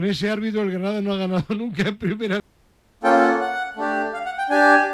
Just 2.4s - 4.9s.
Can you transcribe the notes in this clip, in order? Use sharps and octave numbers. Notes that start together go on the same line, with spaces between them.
A#3 C#4 F4 A4 G5
F#5
F#5
A3 D4 G4
F5
F#5
G5
D4 G4 G#5